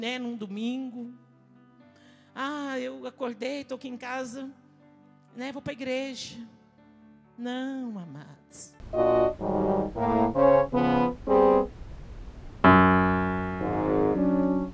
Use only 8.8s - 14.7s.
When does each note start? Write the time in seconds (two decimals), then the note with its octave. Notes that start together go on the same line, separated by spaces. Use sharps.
8.94 A#2 D4 F4 F#4 D#5
9.39 G#2 D#3 F#3 G3
9.96 A2 A#3
10.35 C#3 C#4 C5 C#5
10.72 C#3 F3 B3
11.27 G3 B3 C4 G#4
12.64 F#2
13.60 G#1 G#2
14.16 F#3 C#4 D4